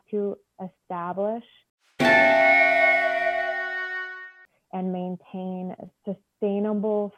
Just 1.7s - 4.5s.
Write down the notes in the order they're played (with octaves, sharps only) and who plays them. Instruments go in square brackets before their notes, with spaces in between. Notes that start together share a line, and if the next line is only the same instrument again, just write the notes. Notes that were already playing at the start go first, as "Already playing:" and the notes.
[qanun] C#4 A5 [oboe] F#4 [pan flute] E5 [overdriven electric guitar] F5 G5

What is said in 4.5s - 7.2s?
and maintain sustainable